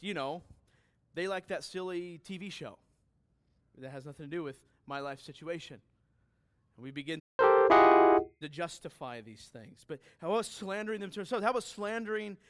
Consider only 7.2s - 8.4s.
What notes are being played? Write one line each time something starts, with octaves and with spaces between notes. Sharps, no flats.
G4 A4 A#4 C5
E4 F4 G4 G#4 D#5 F#5